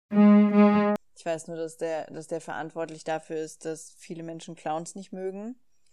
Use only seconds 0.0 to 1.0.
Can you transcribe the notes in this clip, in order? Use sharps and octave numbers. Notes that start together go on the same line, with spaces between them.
G#3
G#3